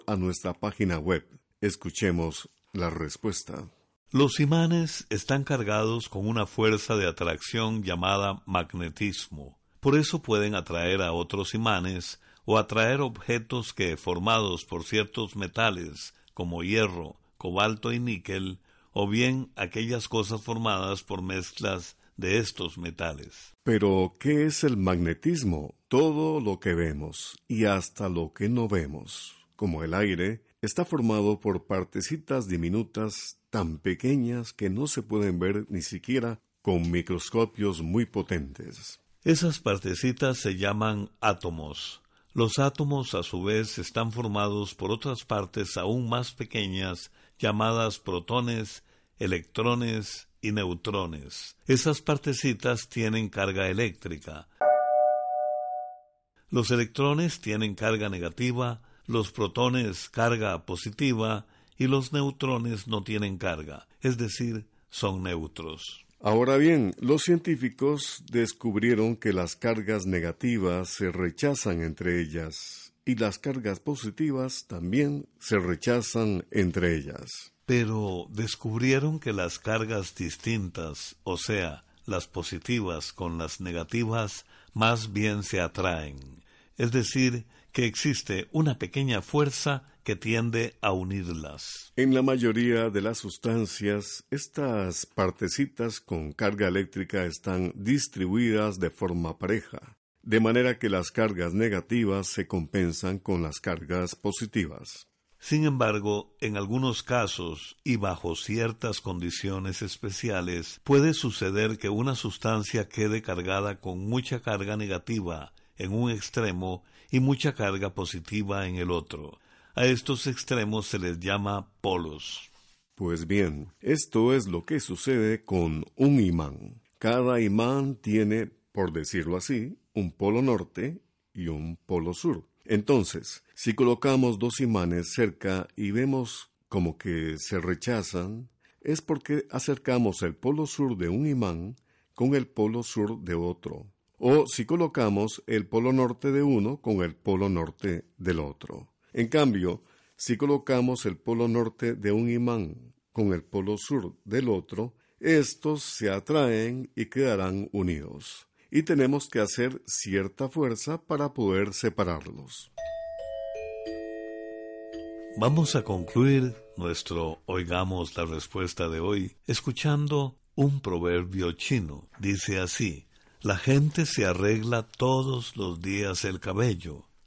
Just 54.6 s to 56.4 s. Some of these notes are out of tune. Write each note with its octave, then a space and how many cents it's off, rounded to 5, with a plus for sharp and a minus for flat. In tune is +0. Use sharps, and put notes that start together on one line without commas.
D5 +35 F#5 -20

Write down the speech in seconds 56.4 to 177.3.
Los electrones tienen carga negativa, los protones carga positiva y los neutrones no tienen carga, es decir, son neutros. Ahora bien, los científicos descubrieron que las cargas negativas se rechazan entre ellas y las cargas positivas también se rechazan entre ellas. Pero descubrieron que las cargas distintas, o sea, las positivas con las negativas, más bien se atraen. Es decir, que existe una pequeña fuerza que tiende a unirlas. En la mayoría de las sustancias, estas partecitas con carga eléctrica están distribuidas de forma pareja, de manera que las cargas negativas se compensan con las cargas positivas. Sin embargo, en algunos casos y bajo ciertas condiciones especiales, puede suceder que una sustancia quede cargada con mucha carga negativa en un extremo y mucha carga positiva en el otro. A estos extremos se les llama polos. Pues bien, esto es lo que sucede con un imán. Cada imán tiene, por decirlo así, un polo norte y un polo sur. Entonces, si colocamos dos imanes cerca y vemos como que se rechazan, es porque acercamos el polo sur de un imán con el polo sur de otro o si colocamos el polo norte de uno con el polo norte del otro. En cambio, si colocamos el polo norte de un imán con el polo sur del otro, estos se atraen y quedarán unidos. Y tenemos que hacer cierta fuerza para poder separarlos. Vamos a concluir nuestro Oigamos la respuesta de hoy escuchando un proverbio chino. Dice así, la gente se arregla todos los días el cabello.